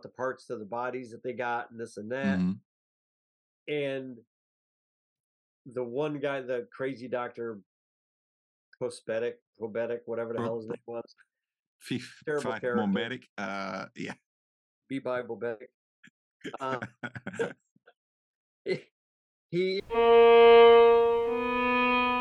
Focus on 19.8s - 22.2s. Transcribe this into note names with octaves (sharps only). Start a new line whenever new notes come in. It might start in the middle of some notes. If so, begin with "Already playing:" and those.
A#3
B3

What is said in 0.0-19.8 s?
the parts of the bodies that they got and this and that Mhm. and the one guy the crazy doctor prosthetic probetic whatever the hell his name was Fif- Terrible Fi- character. Mometic, Uh, yeah. be by bobetic uh, he